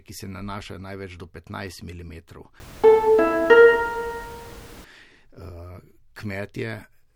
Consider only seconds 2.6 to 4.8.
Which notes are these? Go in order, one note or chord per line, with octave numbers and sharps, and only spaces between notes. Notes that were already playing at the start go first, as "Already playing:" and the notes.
A4
E4
A#4